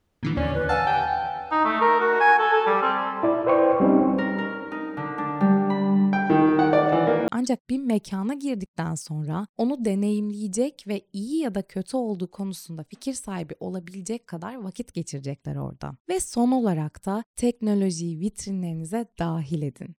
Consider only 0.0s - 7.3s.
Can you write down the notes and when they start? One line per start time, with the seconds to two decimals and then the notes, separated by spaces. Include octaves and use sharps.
0.23 A#2 D3 E3
0.37 D#2 C#4 D5
0.54 B4
0.69 F5 F#5 G#5 A5 E6
0.87 G5
1.51 D#4
1.64 A3
1.81 A#4
2.00 F#4
2.20 G#5
2.39 A4
2.53 A4
2.66 G3
2.82 C4
3.23 E4 D5
3.47 B4 C5 D5 G5 C#6
3.80 G3 C4 C#4 D#4
4.18 A#4
4.38 A#4
4.72 D#4
4.97 D3
5.18 D4
5.41 G3
5.70 B5
6.13 G5
6.30 D#3
6.59 F#5
6.73 D5
6.92 E3
7.07 A#3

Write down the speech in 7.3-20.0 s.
Ancak bir mekana girdikten sonra onu deneyimleyecek ve iyi ya da kötü olduğu konusunda fikir sahibi olabilecek kadar vakit geçirecekler orada. Ve son olarak da teknolojiyi vitrinlerinize dahil edin.